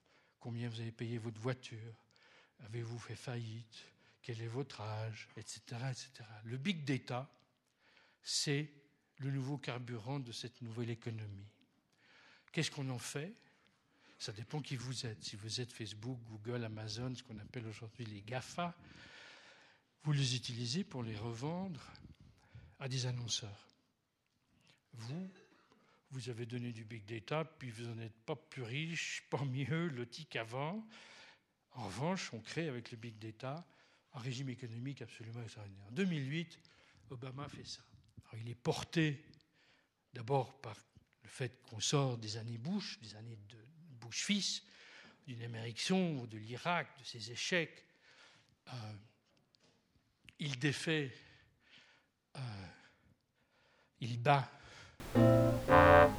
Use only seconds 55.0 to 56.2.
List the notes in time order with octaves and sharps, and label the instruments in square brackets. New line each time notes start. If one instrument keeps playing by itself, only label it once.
[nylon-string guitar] A#2 C4 [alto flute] E4
[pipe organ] F2 [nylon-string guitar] G#2 [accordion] D3 [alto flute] C5